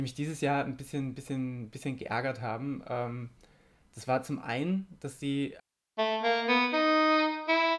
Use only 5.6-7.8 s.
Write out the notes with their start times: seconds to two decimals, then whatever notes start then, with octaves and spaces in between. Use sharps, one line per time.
5.98 A3
6.23 A#3
6.48 B3
6.73 D#4
7.49 E4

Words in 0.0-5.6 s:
mich dieses Jahr ein bisschen, bisschen, bisschen geärgert haben. Ähm, das war zum einen, dass die,